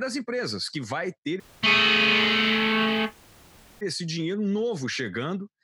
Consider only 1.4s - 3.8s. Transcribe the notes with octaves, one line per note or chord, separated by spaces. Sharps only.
A3 G#4